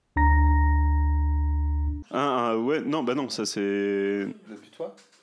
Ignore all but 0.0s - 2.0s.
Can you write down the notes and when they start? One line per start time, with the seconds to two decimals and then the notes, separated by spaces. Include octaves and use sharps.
0.16 D2 D4 A#5 A#6